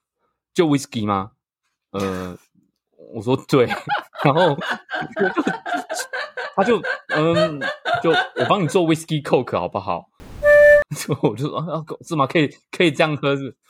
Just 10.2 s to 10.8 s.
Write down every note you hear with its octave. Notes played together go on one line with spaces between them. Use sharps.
D5